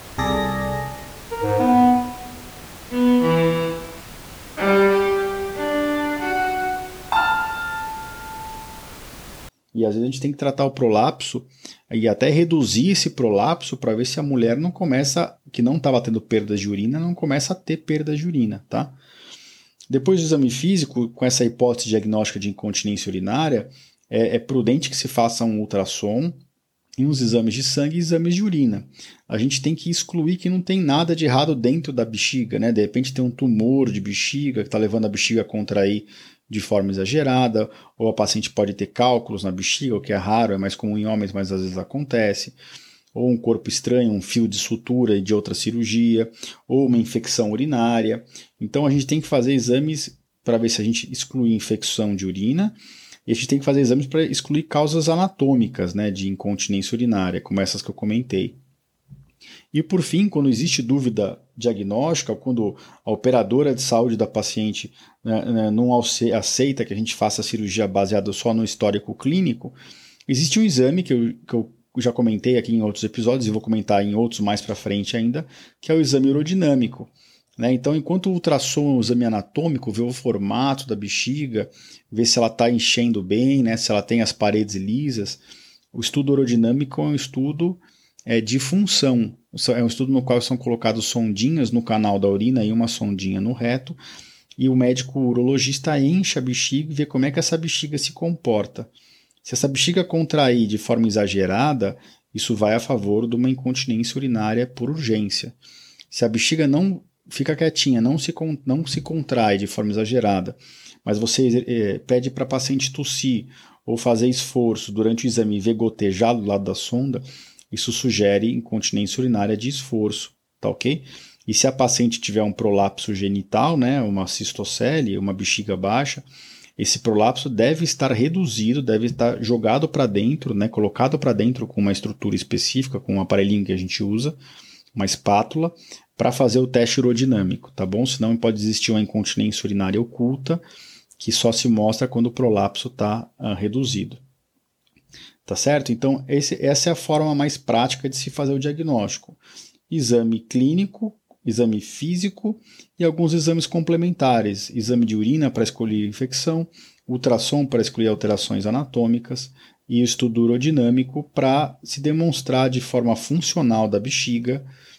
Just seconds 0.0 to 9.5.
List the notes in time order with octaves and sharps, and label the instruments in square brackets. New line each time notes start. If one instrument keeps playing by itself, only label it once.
[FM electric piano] C2 G#4 A4 D5 A#6
[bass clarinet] A#4
G#2
B3
[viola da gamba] B3
E3
[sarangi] G3
G4
D4
F#4
[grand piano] A5 F6